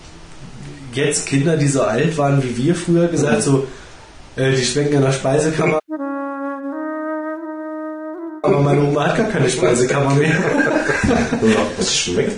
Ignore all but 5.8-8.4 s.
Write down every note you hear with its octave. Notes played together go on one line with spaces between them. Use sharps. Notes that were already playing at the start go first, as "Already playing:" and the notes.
D#4
C#4
C#4
D#4
E4
D#4
F#4
E4
D#4